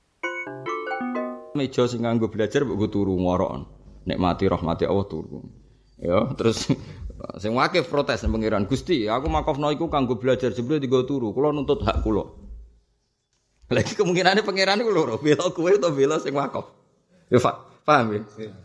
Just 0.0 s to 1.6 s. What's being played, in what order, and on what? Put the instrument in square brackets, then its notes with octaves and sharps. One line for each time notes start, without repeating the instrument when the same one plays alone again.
[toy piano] F4 C5 C6 [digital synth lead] C#7
[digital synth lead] C3 [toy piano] D4
[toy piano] F4 F#4 D6 [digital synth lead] A4
[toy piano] C5 G5
[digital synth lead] B3
[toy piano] F#4 A#4 D#5